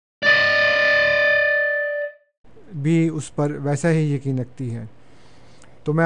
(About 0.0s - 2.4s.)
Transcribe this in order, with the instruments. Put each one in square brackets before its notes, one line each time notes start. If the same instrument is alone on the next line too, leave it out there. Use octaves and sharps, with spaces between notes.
[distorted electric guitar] D5 D#5